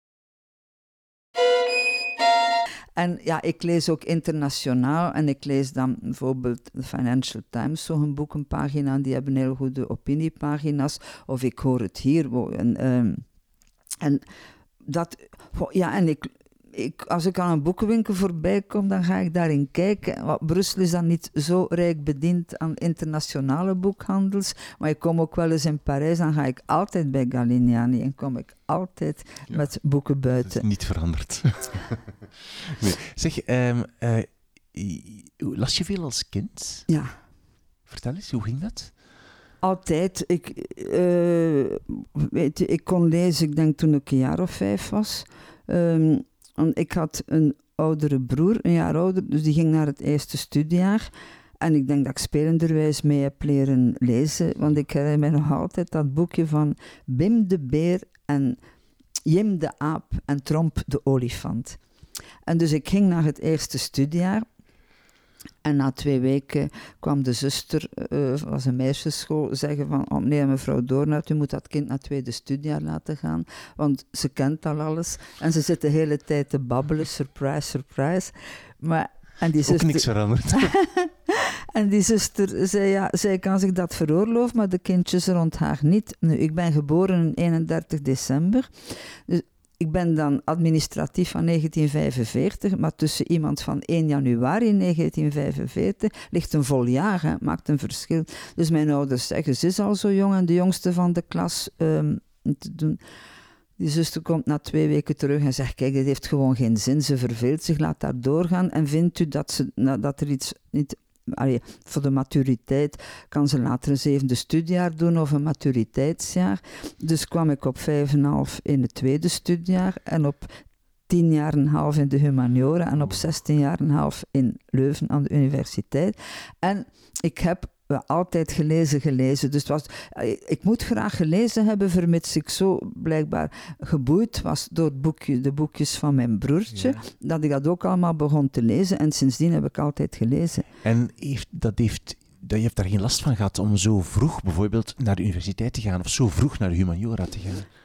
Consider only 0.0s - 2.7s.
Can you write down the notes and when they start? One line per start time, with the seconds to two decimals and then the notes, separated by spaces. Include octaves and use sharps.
1.35 B4 F5
1.69 D#7
2.19 F5 A#5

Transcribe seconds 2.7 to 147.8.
en ja, ik lees ook internationaal en ik lees dan bijvoorbeeld de Financial Times, zo'n boekenpagina, die hebben heel goede opiniepagina's. Of ik hoor het hier. En, ehm, en dat, ja, en ik, ik, als ik aan een boekenwinkel voorbij kom, dan ga ik daarin kijken. Wat, Brussel is dan niet zo rijk bediend aan internationale boekhandels, maar ik kom ook wel eens in Parijs, dan ga ik altijd bij Galignani en kom ik altijd met boeken buiten. niet veranderd. nee. Zeg, um, uh, las je veel als kind? Ja. Vertel eens, hoe ging dat? Altijd. Ik, uh, weet je, ik kon lezen, ik denk toen ik een jaar of vijf was. Um, ik had een oudere broer, een jaar ouder, dus die ging naar het eerste studiejaar. En ik denk dat ik spelenderwijs mee heb leren lezen, want ik herinner mij nog altijd dat boekje van Bim de Beer en Jim de Aap en Tromp de Olifant. En dus ik ging naar het eerste studiejaar En na twee weken kwam de zuster, uh, was een meisjesschool, zeggen van, oh nee mevrouw Doornhout, u moet dat kind naar het tweede studiejaar laten gaan, want ze kent al alles. En ze zit de hele tijd te babbelen, surprise, surprise. Maar, en die zuster, Ook niks veranderd. en die zuster zei, ja, zij kan zich dat veroorloven, maar de kindjes rond haar niet. Nu, ik ben geboren in 31 december, dus ik ben dan administratief van 1945, maar tussen iemand van 1 januari 1945 ligt een vol jaar, maakt een verschil. Dus mijn ouders zeggen, ze is al zo jong en de jongste van de klas um, te doen. Die zuster komt na twee weken terug en zegt: Kijk, dit heeft gewoon geen zin. Ze verveelt zich, laat daar doorgaan. En vindt u dat, ze, dat er iets niet voor de maturiteit kan ze later een zevende studiejaar doen of een maturiteitsjaar. Dus kwam ik op vijf en half in het tweede studiejaar en op tien jaar en een half in de humaniora en op zestien jaar en een half in Leuven aan de universiteit. En ik heb altijd gelezen, gelezen. Dus was, eh, ik moet graag gelezen hebben, vermits ik zo blijkbaar geboeid was door het boekje, de boekjes van mijn broertje, dat ik dat ook allemaal begon te lezen. En sindsdien heb ik altijd gelezen. En heeft, dat heeft dat je hebt daar geen last van gehad om zo vroeg bijvoorbeeld naar de universiteit te gaan of zo vroeg naar de humaniora te gaan?